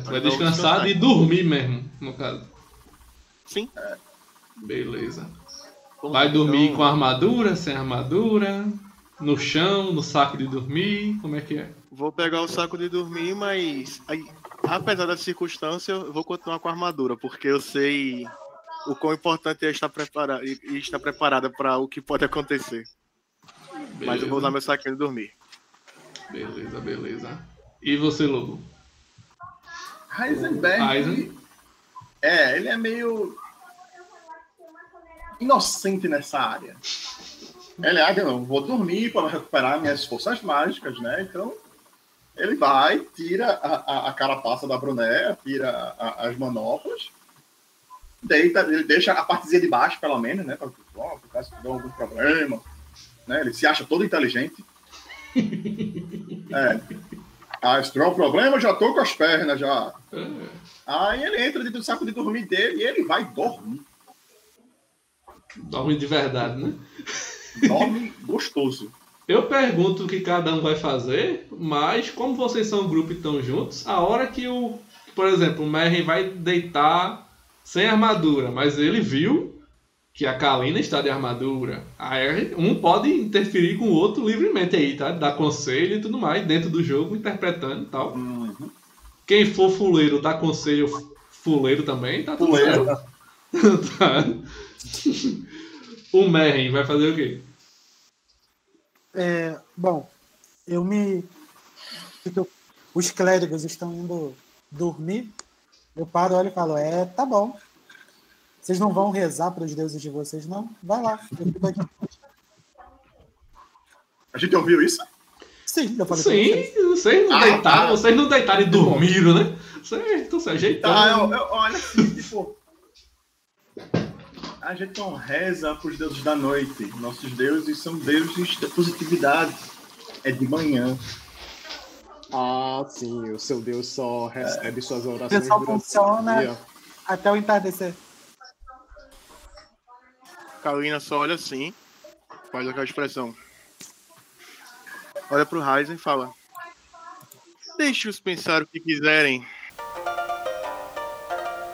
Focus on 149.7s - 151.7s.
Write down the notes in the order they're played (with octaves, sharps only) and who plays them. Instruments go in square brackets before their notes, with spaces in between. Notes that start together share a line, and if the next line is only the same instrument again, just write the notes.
[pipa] A#4 D5
C3 F3
D5 F5
D5 F5
D5 F5
C5 D#5
D3 G3 A#3 D4
A#4 D5
F3 A#3 F5
D#5
D5 F5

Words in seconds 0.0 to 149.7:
Vai Vai descansar descansar. e dormir mesmo, no caso. Sim. Beleza. Vai dormir Então, com armadura, sem armadura, no chão, no saco de dormir, como é que é? Vou pegar o saco de dormir, mas aí, apesar da circunstância, eu vou continuar com a armadura, porque eu sei o quão importante é estar preparado e estar preparada para o que pode acontecer. Mas eu vou usar meu saquinho de dormir. Beleza, beleza. E você, Lobo? Heisenberg. Eisen? É, ele é meio inocente nessa área. Ele é, eu vou dormir para recuperar minhas forças mágicas, né? Então, ele vai, tira a, a, a carapaça da Bruné, tira a- as manoplas, deita, ele deixa a partezinha de baixo, pelo menos, né? Para oh, caso tiver algum problema. Né? Ele se acha todo inteligente. É. Ah, se tiver um problema, já tô com as pernas já. É, Aí ele entra dentro do saco de dormir dele e ele vai dormir. Dorme de verdade, né? Dorme gostoso. Eu pergunto o que cada um vai fazer, mas como vocês são um grupo e estão juntos, a hora que o. Por exemplo, o Merrin vai deitar sem armadura, mas ele viu que a Kalina está de armadura. Aí um pode interferir com o outro livremente aí, tá? Dar conselho e tudo mais, dentro do jogo, interpretando e tal. Uhum. Quem for fuleiro, dá conselho fuleiro também, tá tudo Fuleiro, certo. Tá. o Merrin vai fazer o quê? É, bom, eu me. fico- Os clérigos estão indo dormir. Eu paro, olho e falo: É, tá bom. Vocês não vão rezar para os deuses de vocês, não? Vai lá. Eu fico aqui. A gente ouviu isso? Sim, eu falei. Sim, vocês não Ah, deitaram, tá. vocês não deitaram e dormiram, né? Vocês estão se ajeitando. Tá, eu, eu, olha assim, tipo. A gente não reza para os deuses da noite. Nossos deuses são deuses da positividade. É de manhã. Ah, sim, o seu Deus só recebe suas orações Só durante funciona- o. Até o entardecer. Kalina só olha assim, faz aquela expressão. Olha pro Ryzen e fala: Deixe-os pensar o que quiserem.